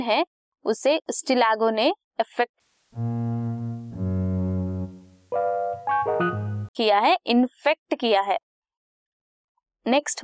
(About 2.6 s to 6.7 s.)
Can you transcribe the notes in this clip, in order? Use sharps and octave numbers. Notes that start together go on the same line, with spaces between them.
A#2
F#2
B4 D5 F5
G#5 C#6 G6
G#4 A#4 D#5 F#5
F3 F4 D#6 F#6
G#2